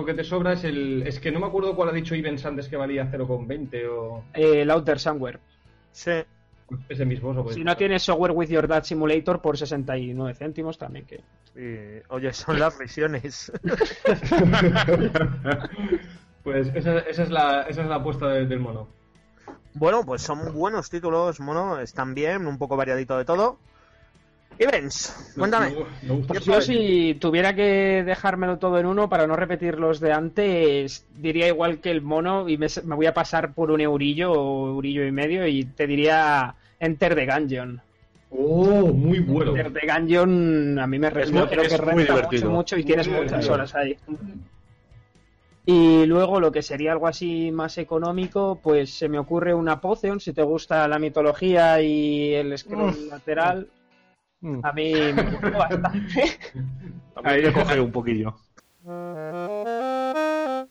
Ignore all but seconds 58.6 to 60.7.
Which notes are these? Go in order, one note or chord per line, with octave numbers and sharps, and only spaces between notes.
F3
D#3
F3
G#3
A#3
C4
D#4
C4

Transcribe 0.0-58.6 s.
que te sobra es el. Es que no me acuerdo cuál ha dicho Ivens antes que valía 0,20 o. Eh, el Outer Somewhere. Sí. Ese mismo. lo podéis Si no tienes Software with Your Dad Simulator por 69 céntimos también que... Oye, son las visiones. pues esa, esa es la, esa es la apuesta de- del mono. bueno, pues son buenos títulos, mono. Están bien, un poco variadito de todo. Events, cuéntame. Me, me gusta Yo si tuviera que dejármelo todo en uno para no repetir los de antes, diría igual que el mono y me, me voy a pasar por un eurillo o eurillo y medio y te diría Enter the Gungeon. Oh, muy bueno. Enter the Gungeon a mí me renta, muy- creo es que muy renta divertido. mucho, mucho y Muy tienes divertido. muchas horas ahí. Y luego lo que sería algo así más económico, pues se me ocurre una Potion, si te gusta la mitología y el scroll lateral. A mí me gustó bastante. Ahí le coge un poquillo.